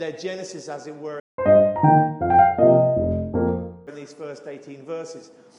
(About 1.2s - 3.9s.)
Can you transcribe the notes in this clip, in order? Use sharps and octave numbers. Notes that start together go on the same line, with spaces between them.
C5
G2 D#5
A#5
D#3 A#3 G5
F2 F5
G5
F5
C3 F3 A#3 D#5
F1
F2 F3 A#3